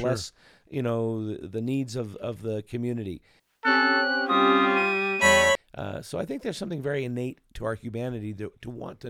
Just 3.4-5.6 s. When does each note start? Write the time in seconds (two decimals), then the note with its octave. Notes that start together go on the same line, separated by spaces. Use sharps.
3.65 C4 C#4 G4 A4 F#6
4.29 G3 F4 D#6
4.75 D#7
5.21 E2 G3 A3 C#5 B5